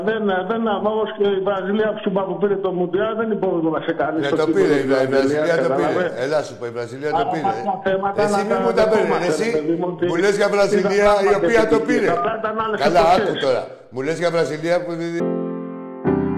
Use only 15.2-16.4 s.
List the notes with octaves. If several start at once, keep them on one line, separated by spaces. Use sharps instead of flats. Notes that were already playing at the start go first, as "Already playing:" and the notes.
Already playing: F3 A3 C4 G4
E2 C3 G3 D4 G4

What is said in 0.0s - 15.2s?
Δεν, δεν όμως και η Βραζιλία που, που πήρε το Μουντιάλ δεν υπόλοιπε σε κανεί. Ναι, το πήρε. Η Βρα- η Βραζιλία το πήρε. Έλα σου πω, η Βραζιλία το Άρα, πήρε. τα θέματα Εσύ να μη τα μου τα παίρνεις. δεχόμαστε, Εσύ ρε παιδί μου, ότι μου λες για Βραζιλία ήταν η οποία το πραγματική. πήρε. Απλά ήταν άλλες Καλά, εποχές. άκου τώρα. Μου λες για Βραζιλία που-